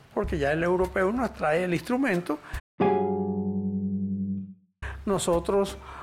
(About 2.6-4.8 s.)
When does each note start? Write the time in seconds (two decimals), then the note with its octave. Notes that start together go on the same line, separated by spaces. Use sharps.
2.80 G2 F#3 G4 G#4 F5 G#5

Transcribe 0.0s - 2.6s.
porque ya el europeo nos trae el instrumento,